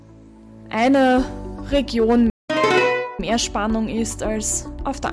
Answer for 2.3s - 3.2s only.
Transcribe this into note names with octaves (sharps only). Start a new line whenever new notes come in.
D#4
C5
A4
F#4
B4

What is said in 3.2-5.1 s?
mehr Spannung ist als auf der